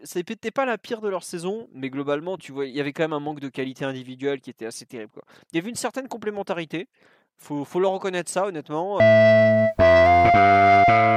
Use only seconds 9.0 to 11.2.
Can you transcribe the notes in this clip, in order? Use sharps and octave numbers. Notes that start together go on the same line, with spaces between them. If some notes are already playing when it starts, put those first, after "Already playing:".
Already playing: A2 E5
F2 E5
F5
A2
G2
A2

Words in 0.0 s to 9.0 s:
C'était pas la pire de leur saison, mais globalement, tu vois, il y avait quand même un manque de qualité individuelle qui était assez terrible. Quoi. Il y avait une certaine complémentarité. Faut, faut leur reconnaître ça, honnêtement.